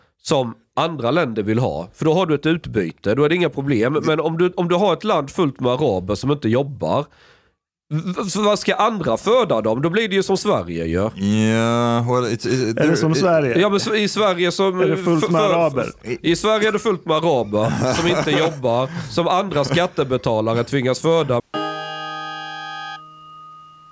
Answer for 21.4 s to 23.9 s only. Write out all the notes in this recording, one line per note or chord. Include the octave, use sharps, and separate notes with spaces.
D#3 G#4 G5 G#5 D#6